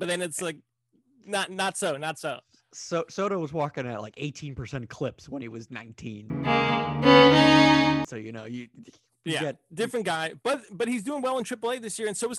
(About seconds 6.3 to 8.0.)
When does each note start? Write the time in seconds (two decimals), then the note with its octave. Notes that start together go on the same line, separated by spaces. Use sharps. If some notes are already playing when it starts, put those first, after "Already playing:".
Already playing: D#2 C#3 E3
6.44 G#3 A#3
6.74 D#2 D3
7.04 B3 C#4
7.33 C#4 D#4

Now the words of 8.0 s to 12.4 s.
So you know you Yeah, different guy, but but he's doing well in AAA this year, and so is